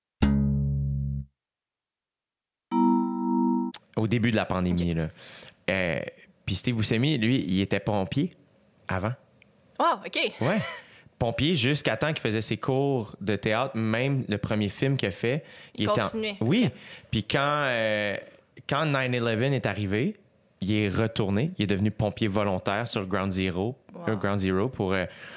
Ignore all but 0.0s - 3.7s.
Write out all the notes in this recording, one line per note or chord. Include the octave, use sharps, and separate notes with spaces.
C#2 C#3 G#3
G3 B3 E4 A#5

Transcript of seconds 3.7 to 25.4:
au début de la pandémie. là. Euh, Puis Steve Buscemi, lui, il était pompier avant. Oh, OK. Ouais. Pompier jusqu'à temps qu'il faisait ses cours de théâtre, même le premier film qu'il a fait. Il était en- continuait. Oui. Puis quand, euh, quand 9-11 est arrivé, il est retourné. Il est devenu pompier volontaire sur Ground Zero, Wow. euh, Ground Zero pour, euh,